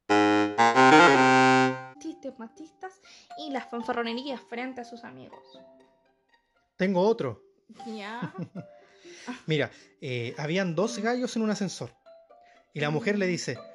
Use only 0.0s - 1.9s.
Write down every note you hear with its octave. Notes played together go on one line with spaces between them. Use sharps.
G#2
A#2
C3
D#3
F3
C#3
C3